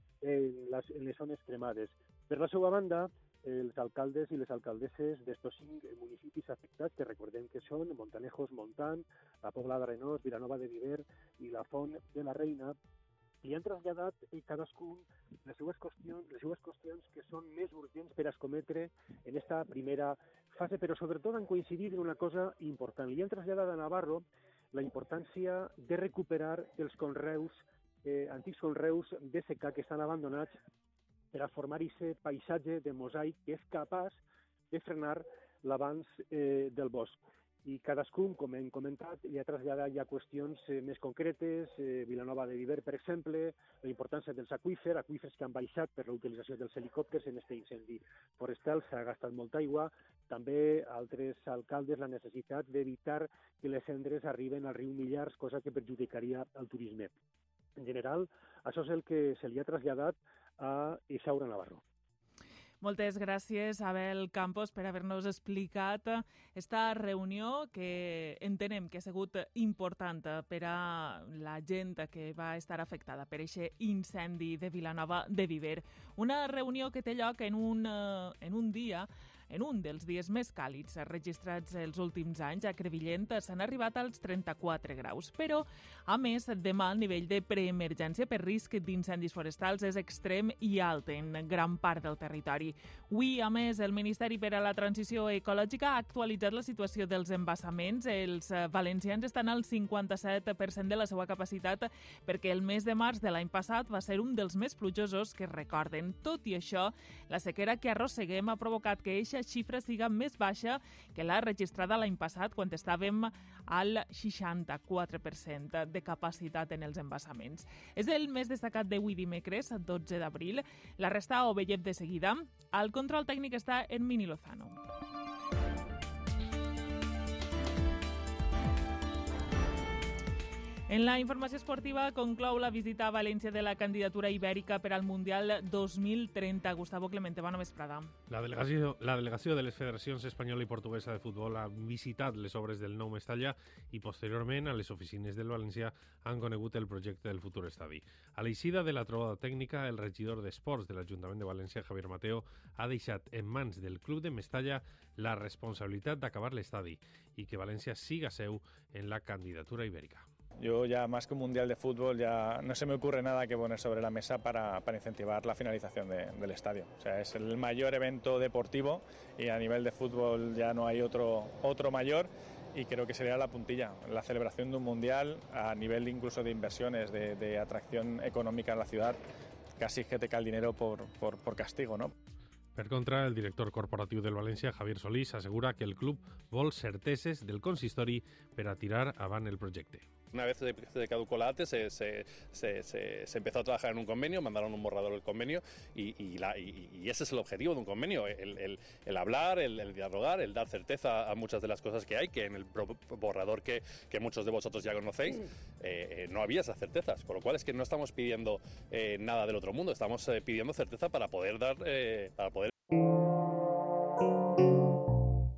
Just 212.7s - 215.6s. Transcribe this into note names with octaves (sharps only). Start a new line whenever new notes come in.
D3 E3 F3
F#3 A#4 B4
C#3 F#3 F#4
B1